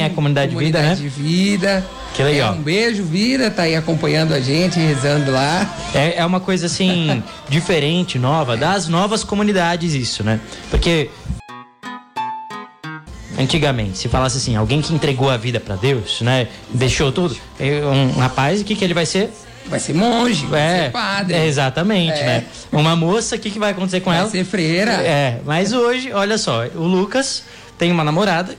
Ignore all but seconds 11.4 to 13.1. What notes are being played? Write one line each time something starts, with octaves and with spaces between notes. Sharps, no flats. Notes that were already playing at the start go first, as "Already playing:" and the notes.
Already playing: G#5
B2
G#3 B3
B2 A5
G#3 B3
D#3